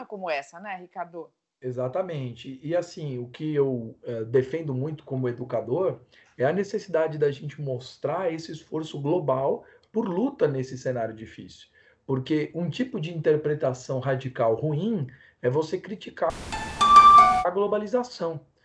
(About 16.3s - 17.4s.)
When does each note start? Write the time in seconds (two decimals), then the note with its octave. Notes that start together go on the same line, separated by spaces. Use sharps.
16.52 A5
16.81 D6
16.96 D6
17.18 F#5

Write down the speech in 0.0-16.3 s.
como essa, né, Ricardo? Exatamente. E assim, o que eu é, defendo muito como educador é a necessidade da gente mostrar esse esforço global por luta nesse cenário difícil. Porque um tipo de interpretação radical ruim é você criticar